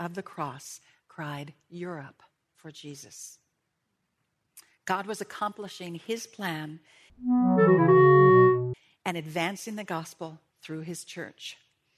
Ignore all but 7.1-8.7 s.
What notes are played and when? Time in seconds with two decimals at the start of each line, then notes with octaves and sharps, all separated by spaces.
7.20 B3
7.38 F#3
7.56 E3 A4
7.67 F#4
7.75 C#3 E4
7.88 C#3 F#4
8.11 F#3
8.30 B2
8.48 B2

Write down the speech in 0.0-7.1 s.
of the cross cried, Europe for Jesus. God was accomplishing his plan